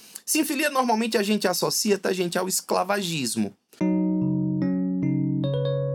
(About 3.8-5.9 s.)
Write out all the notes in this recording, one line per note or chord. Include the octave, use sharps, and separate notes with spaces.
F#3 D#4
C#3
F#3 C#4
C#3 D#4
C#3 C#5
B4
C#5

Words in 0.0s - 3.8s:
Sinfilia normalmente a gente associa tá, gente, ao esclavagismo.